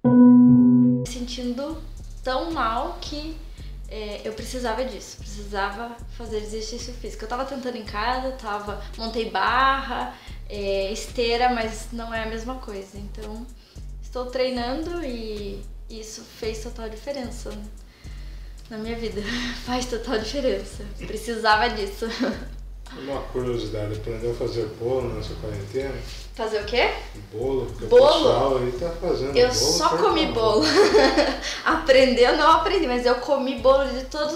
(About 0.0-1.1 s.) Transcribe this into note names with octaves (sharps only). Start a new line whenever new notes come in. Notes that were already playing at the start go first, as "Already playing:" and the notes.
C3 B3 B4
C3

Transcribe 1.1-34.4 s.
sentindo tão mal que é, eu precisava disso, precisava fazer exercício físico. Eu estava tentando em casa, tava, montei barra, é, esteira, mas não é a mesma coisa. Então, estou treinando e isso fez total diferença na minha vida. Faz total diferença. Precisava disso. Uma curiosidade, aprendeu a fazer bolo nessa quarentena? Fazer o quê? Bolo, porque bolo? o pessoal aí tá fazendo Eu bolo. só comi bolo. Aprendeu, não aprendi, mas eu comi bolo de todos